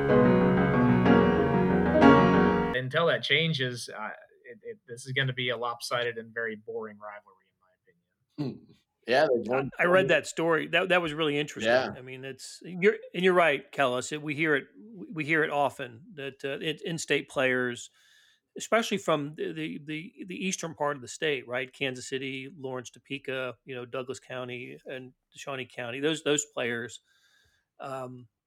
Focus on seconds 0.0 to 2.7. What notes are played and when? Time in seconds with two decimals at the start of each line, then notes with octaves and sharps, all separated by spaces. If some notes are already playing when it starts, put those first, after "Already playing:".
Already playing: C#2
0.09 B2 G#3 B3
0.25 F#3
0.41 C#2
0.57 C#2
0.73 B2
0.89 F#3
1.05 E2 A#3 C#4
1.21 E2
1.38 C#3
1.54 F#3
1.70 E2
1.86 E2
1.94 D#4
2.01 C#3 A#3 C#4
2.18 F#3
2.34 E2